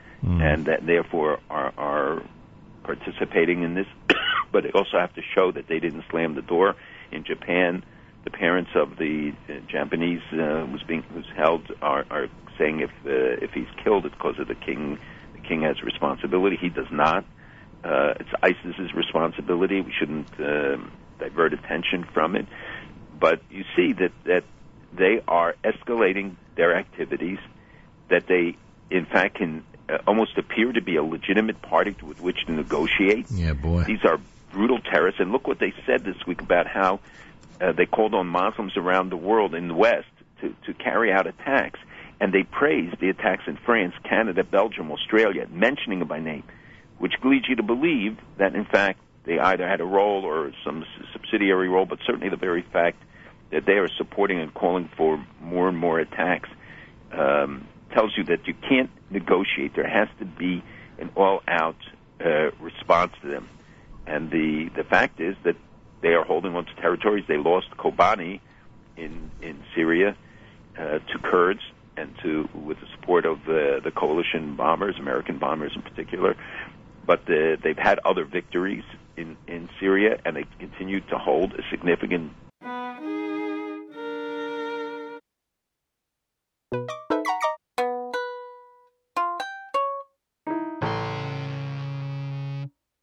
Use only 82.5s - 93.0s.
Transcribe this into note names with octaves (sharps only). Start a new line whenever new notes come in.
B3 B4
D#4 G#4
D4 A#4
B2 B4
D#5 C#6 D6
D#4 A4 B4 C5 E5
F#5 A#5 B5 C#6 B6
D#5 A#5 D6 A#6 C#7
B3
B4
F4
G5
C#5
D#4 E4
A1 C#3 C6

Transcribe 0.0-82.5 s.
mm. and that therefore are, are participating in this. but they also have to show that they didn't slam the door. In Japan, the parents of the uh, Japanese uh, who's being who's held are, are saying if uh, if he's killed, it's because of the king The king has responsibility. He does not. Uh, it's ISIS's responsibility. We shouldn't um, divert attention from it. But you see that that they are escalating their activities. That they, in fact, can almost appear to be a legitimate party with which to negotiate. Yeah, boy. These are brutal terrorists. And look what they said this week about how uh, they called on Muslims around the world in the West to, to carry out attacks and they praised the attacks in France, Canada, Belgium, Australia, mentioning them by name, which leads you to believe that, in fact, they either had a role or some subsidiary role, but certainly the very fact that they are supporting and calling for more and more attacks um, tells you that you can't negotiate. There has to be an all-out uh, response to them. And the the fact is that they are holding on to territories. They lost Kobani in in Syria uh, to Kurds and to with the support of the the coalition bombers, American bombers in particular. but uh, they've had other victories in in Syria, and they continue to hold a significant